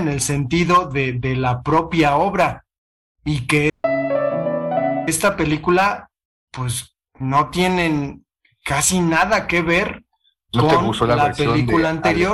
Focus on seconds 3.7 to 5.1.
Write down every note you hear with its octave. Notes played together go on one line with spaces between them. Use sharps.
C#3 E5
C#5
D5
E3 B3
D5
F#5
C#3 E5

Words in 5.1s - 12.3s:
esta película, pues, no tienen casi nada que ver ¿No con la, película anterior.